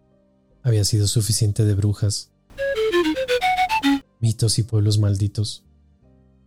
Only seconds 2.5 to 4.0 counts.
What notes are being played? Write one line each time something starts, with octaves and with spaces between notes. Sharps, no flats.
C#5
A4
F4
D#4
C5
B4
F#5
F#5
A5
C#4